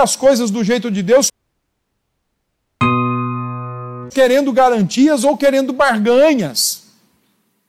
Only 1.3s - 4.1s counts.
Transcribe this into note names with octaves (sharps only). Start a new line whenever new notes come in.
B2 C6 D#6 D#7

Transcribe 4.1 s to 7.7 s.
querendo garantias ou querendo barganhas.